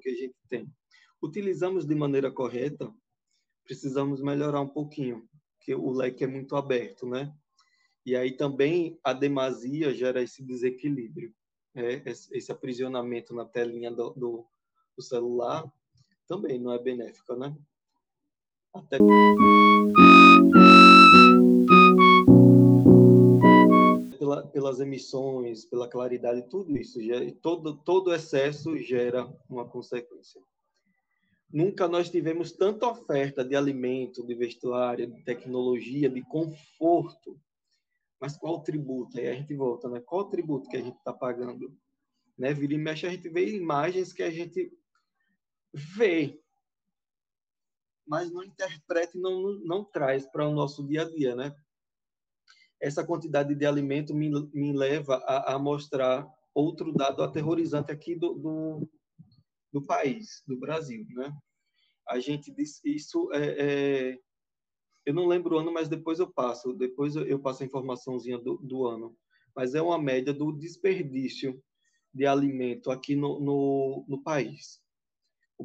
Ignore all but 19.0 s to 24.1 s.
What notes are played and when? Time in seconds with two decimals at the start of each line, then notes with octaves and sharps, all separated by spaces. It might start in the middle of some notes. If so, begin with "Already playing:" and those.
Already playing: G#3 D#4 G#4
19.10 B5
19.40 G#3 D#4 G#4 C#6
19.97 F#3 A#3 C#4 E4 D#6
20.54 F#3 A#3 C#4 E4 E6
21.12 F#3 B3 F#4
21.70 F#3 B3 F#4 D#6
21.99 C#6
22.27 B2 F#3 C#4 F#4
22.85 B2 F#3 C#4 F#4
23.43 F#3 B3 D#4 G#4 B5
23.72 C#6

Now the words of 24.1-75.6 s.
pela, pelas emissões, pela claridade, tudo isso, todo, todo excesso gera uma consequência. Nunca nós tivemos tanta oferta de alimento, de vestuário, de tecnologia, de conforto. Mas qual tributo? Aí a gente volta, né? Qual tributo que a gente está pagando? Né? Vira e mexe, a gente vê imagens que a gente vê, mas não interpreta e não, não traz para o nosso dia a dia, né? Essa quantidade de alimento me, me leva a, a, mostrar outro dado aterrorizante aqui do, do, do, país, do Brasil, né? A gente diz isso é, é, eu não lembro o ano, mas depois eu passo, depois eu passo a informaçãozinha do, do ano. Mas é uma média do desperdício de alimento aqui no, no, no país. O